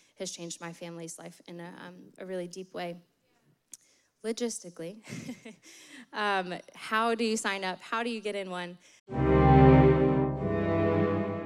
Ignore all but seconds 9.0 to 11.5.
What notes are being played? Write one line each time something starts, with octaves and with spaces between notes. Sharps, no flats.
C#2 C3 D#3 G3 C4
G2 E3 G#3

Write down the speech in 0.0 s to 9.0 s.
has changed my family's life in a, um, a really deep way logistically, um, how do you sign up? How do you get in one?